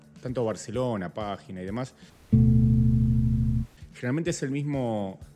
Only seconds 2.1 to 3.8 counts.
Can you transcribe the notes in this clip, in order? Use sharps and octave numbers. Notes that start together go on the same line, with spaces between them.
D1 B2 A3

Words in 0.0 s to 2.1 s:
tanto Barcelona, página y demás,